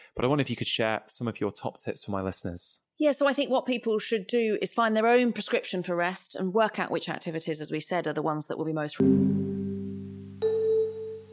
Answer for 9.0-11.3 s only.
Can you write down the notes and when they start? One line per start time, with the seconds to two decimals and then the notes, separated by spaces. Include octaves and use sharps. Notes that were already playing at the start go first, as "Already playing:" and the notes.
Already playing: G2 D3 G3 C4 G4
10.42 A4